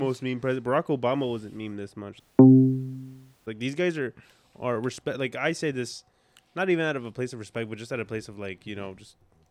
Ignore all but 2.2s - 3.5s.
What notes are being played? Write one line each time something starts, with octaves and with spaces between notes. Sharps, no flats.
C3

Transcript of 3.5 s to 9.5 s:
Like these guys are are respect like I say this not even out of a place of respect, but just out of a place of like, you know, just